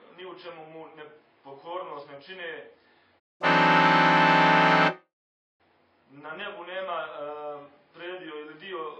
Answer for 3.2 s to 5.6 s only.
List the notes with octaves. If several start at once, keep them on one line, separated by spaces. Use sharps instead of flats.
E3 F#3 C4 D4 D#4 A4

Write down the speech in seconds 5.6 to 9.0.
na nebu nema e, predio ili dio